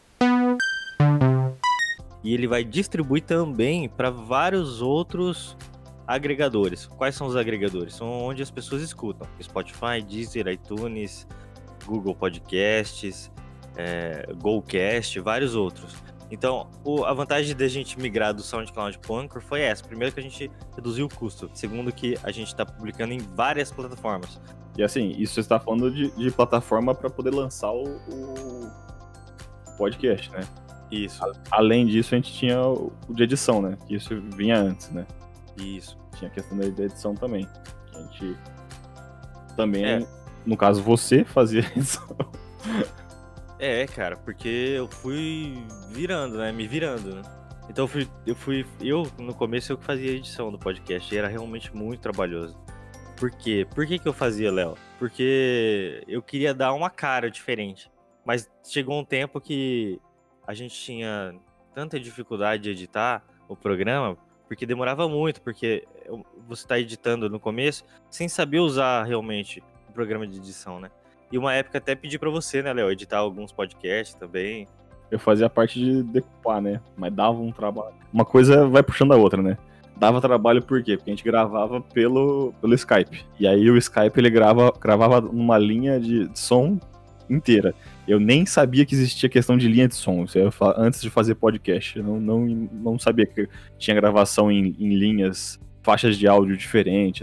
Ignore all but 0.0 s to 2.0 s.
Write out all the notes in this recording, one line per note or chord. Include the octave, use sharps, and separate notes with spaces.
B3
G6
D3
C3
B5
A#6